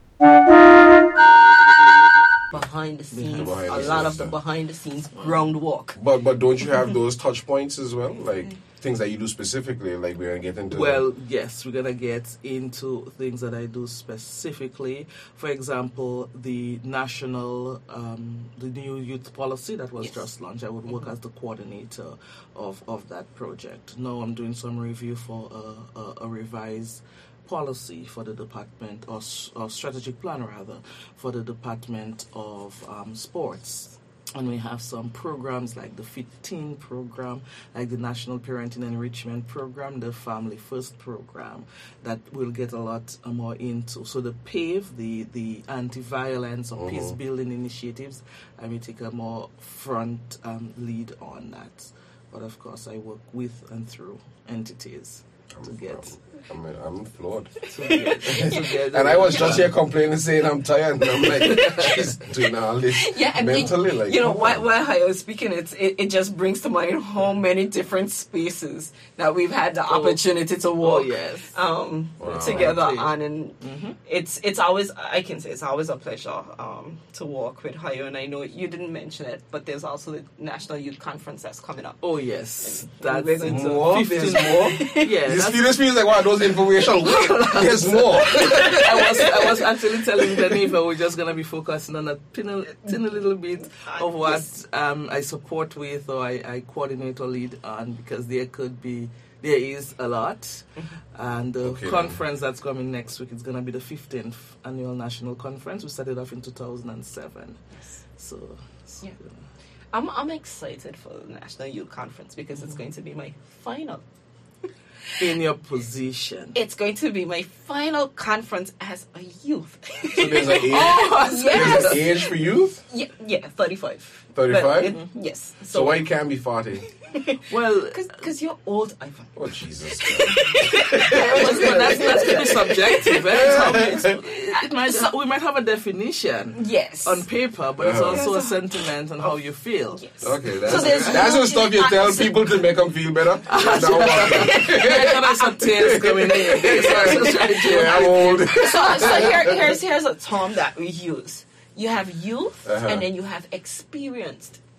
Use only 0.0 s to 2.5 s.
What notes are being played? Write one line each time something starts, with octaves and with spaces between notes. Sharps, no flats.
D4 D5 F#5
D#4 F4 D#5
A#5 F#6 G6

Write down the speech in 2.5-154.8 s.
Behind the scenes, Behind a lot of the behind the scenes groundwork. But but don't you have those touch points as well, like mm-hmm. Things that you do specifically? Like we're gonna get into. Well, yes, we're gonna get into things that I do specifically. For example, the national, um, the new youth policy that was Yes. just launched. I would work as the coordinator of of that project. Now I'm doing some review for a, a, a revised policy for the department or, or strategic plan rather for the department of um, sports and we have some programs like the 15 program, like the National Parenting Enrichment Program, the Family First program, that we'll get a lot uh, more into. So the PAVE, the, the anti-violence or peace building initiatives, I may take a more front um, lead on that. But of course, I work with and through entities. To get. I'm, I'm get, And I was just here complaining, saying I'm tired, and I'm like, she's doing all this Yeah, mentally. it, like, you know, while, while I was speaking, it's, it, it just brings to mind how many different spaces that we've had the opportunity to walk Oh, yes. um, Wow. together on, and it's it's always I can say it's always a pleasure um, to walk with Hayo. And I know you didn't mention it, but there's also the National Youth Conference that's coming up. Oh yes, We're that's More? 15 There's more? Yeah, This, that's- this feels like one of those information. There's more. I was I was actually telling Geneva we're just gonna be focusing on a tiny, tiny little bit of what um, I support with or I, I coordinate or lead on because there could be there is a lot and the Okay, then. conference that's coming next week is gonna be the 15th annual national conference we started off in 2007 so, so Yeah. I'm I'm excited for the National Youth Conference because it's going to be my final. In your position It's going to be my final conference as a youth. So there's an age, oh, there's yes. an age for youth? Yeah, yeah, 35. 35? But it- yes. So why can't be 40? well Because you're old, Ivan. Oh, Jesus. Well, that's, that's going to be subjective. eh? So it might, we might have a definition Yes. on paper, but it's Uh-huh. also a sentiment on how you feel. yes. Okay, that's, So there's that's no the stuff you tell people to make them feel better. Now, There are some tears coming in. There's yeah, I'm old. so, so here, here's here's a term that we use. You have youth, Uh-huh. and then you have experienced